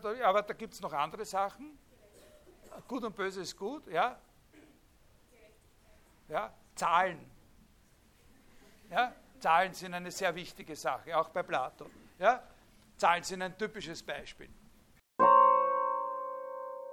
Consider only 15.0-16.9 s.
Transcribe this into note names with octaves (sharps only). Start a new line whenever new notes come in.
C5 C#5 A#5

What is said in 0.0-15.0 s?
aber da gibt es noch andere Sachen. Gut und böse ist gut, ja. Ja, Zahlen. Ja, Zahlen sind eine sehr wichtige Sache, auch bei Plato. Ja, Zahlen sind ein typisches Beispiel.